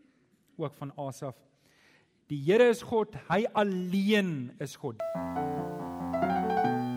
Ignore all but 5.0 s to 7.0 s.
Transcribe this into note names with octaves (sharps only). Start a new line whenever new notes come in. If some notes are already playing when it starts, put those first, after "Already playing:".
Already playing: E5
F2
D3 F#5
F3
F2
F2
E5
F#3 F5
G5
F#5
A3
G5
F#5
B2 G5